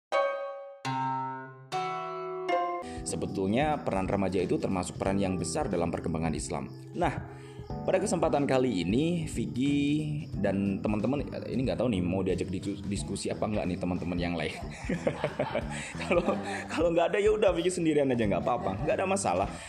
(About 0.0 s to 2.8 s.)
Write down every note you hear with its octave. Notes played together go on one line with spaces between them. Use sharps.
C#5 D#5 G5
C3
E3 F#4
F4 C5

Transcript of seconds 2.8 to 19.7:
Sebetulnya peran remaja itu termasuk peran yang besar dalam perkembangan Islam. Nah, pada kesempatan kali ini Vicky dan teman-teman ini nggak tahu nih mau diajak diskusi apa nggak nih teman-teman yang lain. Kalau kalau nggak ada ya udah Vicky sendirian aja nggak apa-apa, nggak ada masalah